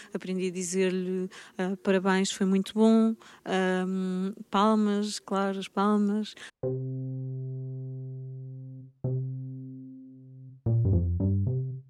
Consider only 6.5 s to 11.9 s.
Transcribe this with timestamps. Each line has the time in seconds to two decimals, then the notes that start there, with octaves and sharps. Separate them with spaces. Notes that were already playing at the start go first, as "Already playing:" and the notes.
6.63 C3
9.04 C3
10.66 A#2
10.85 G2
10.93 F2
11.20 G2
11.47 C3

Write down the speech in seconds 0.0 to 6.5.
aprendi a dizer-lhe uh, parabéns, foi muito bom, um, palmas, claro, as palmas,